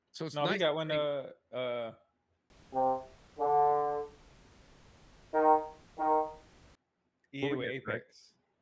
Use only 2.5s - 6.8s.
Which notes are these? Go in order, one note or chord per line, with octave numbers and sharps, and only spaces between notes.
C3
D3
D#3
D#3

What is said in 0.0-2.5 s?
So it's no, nice we got one. Uh, uh,